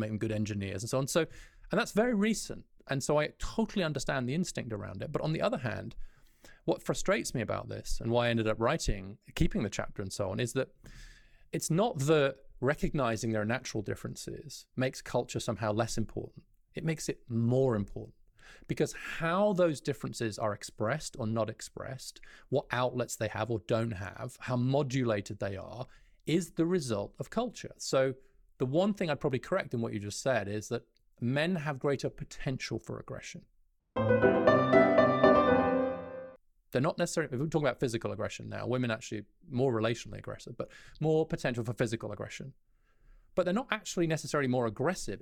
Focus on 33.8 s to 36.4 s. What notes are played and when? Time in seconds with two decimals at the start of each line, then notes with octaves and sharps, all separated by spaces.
33.96 A2 C5
34.09 B4
34.22 G3 B3 E4 B4
34.34 C5
34.47 C3 D5
34.73 G3 B3 D4 E5
34.98 C3 D5
35.23 G3 B3 D4 D5
35.35 C5
35.47 F2 B4
35.59 C5